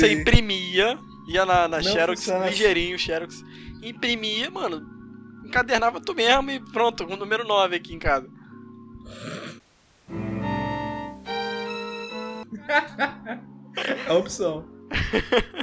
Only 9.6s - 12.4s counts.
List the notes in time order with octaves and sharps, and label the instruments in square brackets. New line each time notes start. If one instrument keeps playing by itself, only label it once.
[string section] C2 A2 [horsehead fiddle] E4
[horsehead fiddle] D4 A#5
[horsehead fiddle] G#3 A#4 [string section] G5
[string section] E6
[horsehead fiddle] A3 B4